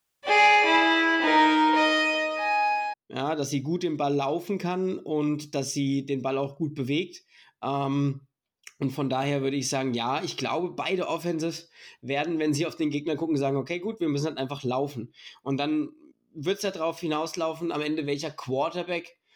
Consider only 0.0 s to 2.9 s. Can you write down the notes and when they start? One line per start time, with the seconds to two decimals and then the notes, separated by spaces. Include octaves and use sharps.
0.24 G#4 D5
0.66 E4
1.22 D#4 A#4
1.75 D#5
2.38 G#5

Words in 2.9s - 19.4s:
ja, dass sie gut den Ball laufen kann und dass sie den Ball auch gut bewegt. Ähm, und von daher würde ich sagen, ja, ich glaube, beide Offenses werden, wenn sie auf den Gegner gucken, sagen, okay, gut, wir müssen halt einfach laufen. Und dann wird es ja darauf hinauslaufen, am Ende welcher Quarterback